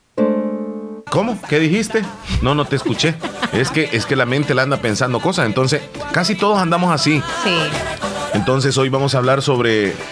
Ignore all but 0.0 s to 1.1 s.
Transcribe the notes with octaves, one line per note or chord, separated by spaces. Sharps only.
G#3 A3 D4 C5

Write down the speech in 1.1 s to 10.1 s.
¿Cómo? ¿Qué dijiste? No, no te escuché. Es que, es que la mente le anda pensando cosas. Entonces, casi todos andamos así. Sí. Entonces hoy vamos a hablar sobre